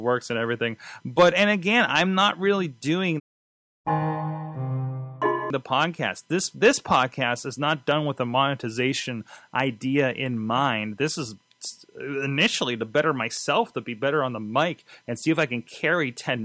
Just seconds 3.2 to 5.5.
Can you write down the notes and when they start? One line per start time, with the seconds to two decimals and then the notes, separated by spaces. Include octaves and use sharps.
3.87 D#3 C5 D#5 G#5 C6
4.55 C3
5.22 F4 G#4 D#5 C6